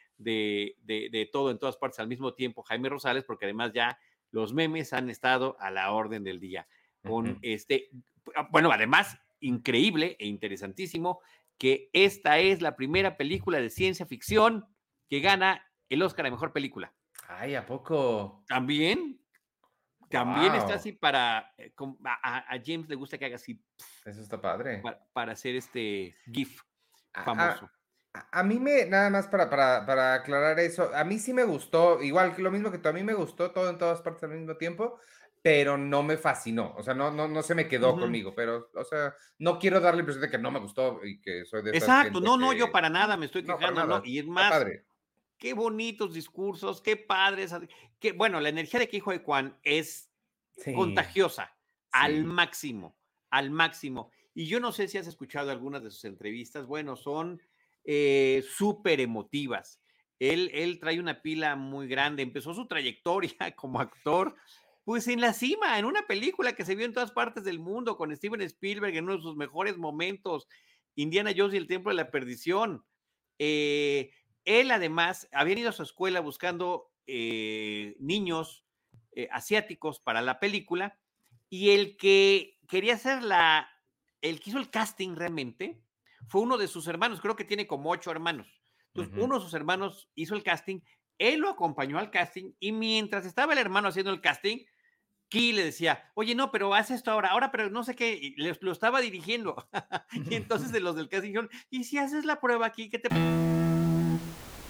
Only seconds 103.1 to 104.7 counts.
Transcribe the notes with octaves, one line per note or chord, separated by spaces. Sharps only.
E2 E3